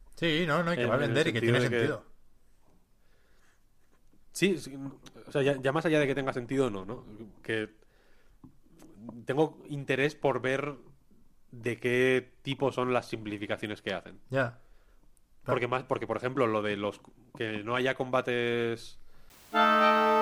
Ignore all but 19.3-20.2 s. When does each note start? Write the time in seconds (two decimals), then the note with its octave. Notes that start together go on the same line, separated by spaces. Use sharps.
19.54 A3 D#4 A4 F5 A5
19.80 D#5 G5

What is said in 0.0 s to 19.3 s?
Sí, no, no, y que En- va a vender y que tiene que- sentido. Sí, sí, o sea, ya, ya más allá de que tenga sentido, no, ¿no? Que tengo interés por ver de qué tipo son las simplificaciones que hacen. Ya. Porque más, porque por ejemplo, lo de los que no haya combates